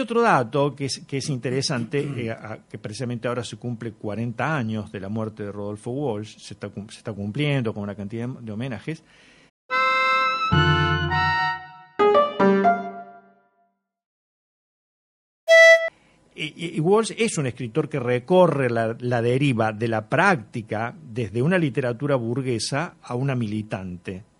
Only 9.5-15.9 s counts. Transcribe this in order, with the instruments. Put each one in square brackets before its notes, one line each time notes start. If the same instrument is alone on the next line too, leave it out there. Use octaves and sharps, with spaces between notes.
[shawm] C5 [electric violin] E6
[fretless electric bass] F2 D3 D#3 [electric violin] F4 F#6 [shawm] A4
[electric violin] F#5 E6 [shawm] A#5
[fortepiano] G#4
D5
G3
F5
[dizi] E5